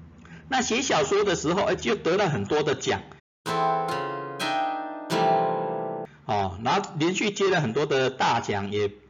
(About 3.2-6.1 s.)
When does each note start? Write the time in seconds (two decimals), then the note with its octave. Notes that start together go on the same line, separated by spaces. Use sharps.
3.46 E2 B3 C4 E4 A4
3.88 C#3 F4
4.40 D4 D#4 D#5 E5 G5 G#5
5.10 C3 E3 F3 G3 A3 A#3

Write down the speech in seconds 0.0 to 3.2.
那写小说的时候，哎，就得了很多的奖。